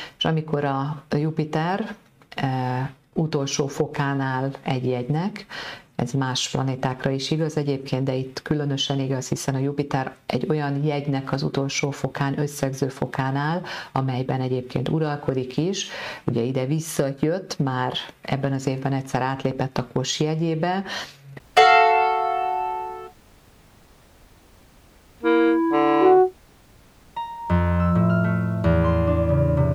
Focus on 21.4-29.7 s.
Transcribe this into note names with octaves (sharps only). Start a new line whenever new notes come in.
F#4 A4 F5
A#3 E4
D3
F#4
A#5
F2
E6
A2
F6
A3
E2
C6
D4
C#3
C3